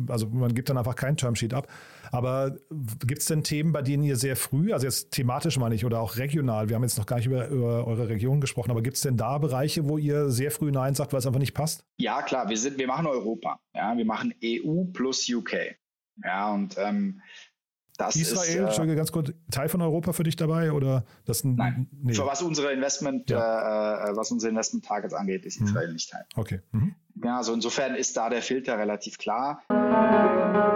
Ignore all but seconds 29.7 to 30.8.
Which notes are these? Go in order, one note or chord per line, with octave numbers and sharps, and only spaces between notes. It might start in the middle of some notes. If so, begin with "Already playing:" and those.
Already playing: G#3 B3
A3
A3
G#3
F#3
G#3